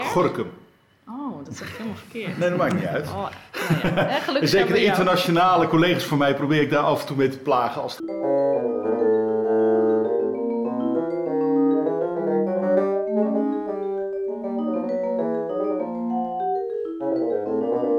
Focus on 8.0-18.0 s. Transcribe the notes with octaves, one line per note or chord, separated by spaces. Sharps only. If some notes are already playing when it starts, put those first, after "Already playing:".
Already playing: E4
G3 C5
C#3 D5
A#4
B2 B3
A#2
G#2 D#4
A2 B3
A#2
A2 A4
G#4
E4
A2 F5
F4
D#4
G#4
A#2 G4
A2 C4
A#2 A#3
A#3
B2 C4
E4
E3 F4
E3 C5
D#3 C#4
C#4
D#4
D#3 G#4
E3 G#4
F3 F4
E3 G3
D#3
G3
F#3 D5
F3
F#3 D4
G3 G4
D#5
A3
G#3
G3 C#4
G#3 D#4
G#4
G3 D5
G4
G4
D5
G#3 A#3
G3 A#3
G3 D#4
F#3
F3 B3
F#3
B4
A#3
E3 G#4
G#4
F#3 D#4
G3 D5
F#3
F3 A#3
C5
F#5
F#5
G4
A#4
G#4
E4
C#3 E4
C3
B4
A#2
G#2 G#4
A2 C4
A#2 D4
B2 D4
A#2